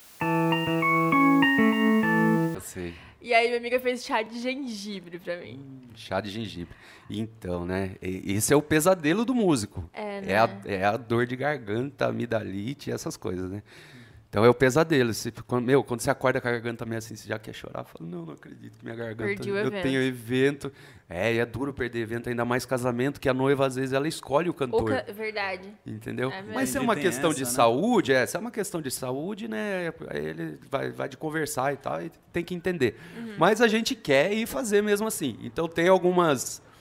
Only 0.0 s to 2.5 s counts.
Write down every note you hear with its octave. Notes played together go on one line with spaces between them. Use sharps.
E3 A5
A#5
E3
C#6
C#4 C#6
A#5
A3
A#5
E3 A5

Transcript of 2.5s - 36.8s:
Eu sei. E aí minha amiga fez chá de gengibre pra mim. Chá de gengibre. Então, né? Esse é o pesadelo do músico. É, É a, né? é a dor de garganta, amidalite, essas coisas, né? Então é o pesadelo. Você, quando, meu, quando você acorda com a garganta meio assim, você já quer chorar. Fala, não, não acredito que minha garganta. Perdi o eu evento. tenho evento. É, e é duro perder evento, ainda mais casamento, que a noiva, às vezes, ela escolhe o O cantor. ca- Verdade. Entendeu? É. Mas se é uma questão essa, de né? saúde, é, se é uma questão de saúde, né? Aí ele vai, vai de conversar e tal, e tem que entender. Uhum. Mas a gente quer ir fazer mesmo assim. Então tem algumas